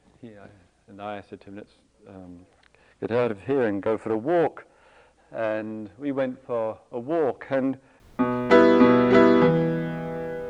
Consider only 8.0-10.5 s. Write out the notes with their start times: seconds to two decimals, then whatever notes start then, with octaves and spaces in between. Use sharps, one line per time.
8.19 B2
8.50 G3 B3 E4
8.80 B2
9.10 G3 B3 E4
9.42 E3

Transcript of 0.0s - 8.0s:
he, I, and I said to him, let's um, get out of here and go for a walk. And we went for a walk, and